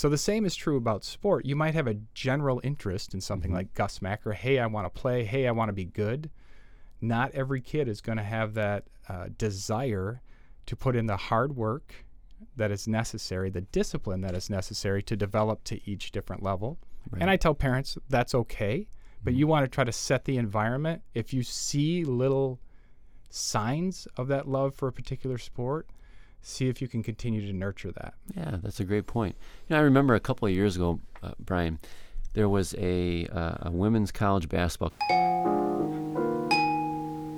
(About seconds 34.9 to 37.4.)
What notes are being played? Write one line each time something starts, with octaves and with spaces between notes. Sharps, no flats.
G#5
F3 F#5
G#3 D4 F4 G#4
D#3
A#3 F4 B4
D#3 G#5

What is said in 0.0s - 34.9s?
so the same is true about sport. You might have a general interest in something like Gus Macker. Hey, I want to play. Hey, I want to be good. Not every kid is going to have that uh, desire to put in the hard work that is necessary, the discipline that is necessary to develop to each different level. Right. And I tell parents that's okay, but you want to try to set the environment. If you see little signs of that love for a particular sport, see if you can continue to nurture that. Yeah, that's a great point. You know, I remember a couple of years ago, uh, Brian, there was a uh, a women's college basketball